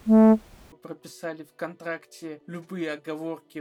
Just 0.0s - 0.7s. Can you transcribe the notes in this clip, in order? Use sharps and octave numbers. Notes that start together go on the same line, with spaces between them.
A3